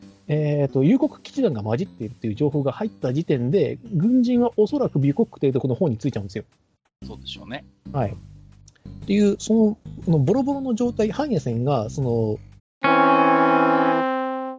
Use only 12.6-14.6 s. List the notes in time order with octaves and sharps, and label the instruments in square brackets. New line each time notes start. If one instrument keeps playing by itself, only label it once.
[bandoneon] E3 [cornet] C4 [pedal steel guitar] C#4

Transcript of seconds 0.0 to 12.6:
えーと、友国基地団が混じっているっていう情報が入った時点で、軍人はおそらく美国というところの方についちゃうんですよ。そうでしょうね。はい。っていう、その、ボロボロの状態、ハンヤセンが、その、